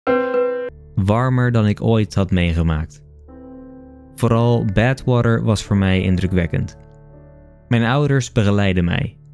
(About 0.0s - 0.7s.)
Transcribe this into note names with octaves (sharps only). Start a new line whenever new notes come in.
C4 B4
B4